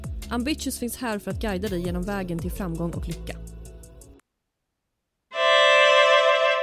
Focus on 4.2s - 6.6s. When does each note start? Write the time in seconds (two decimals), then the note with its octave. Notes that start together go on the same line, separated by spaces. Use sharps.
5.36 C5 D5 E5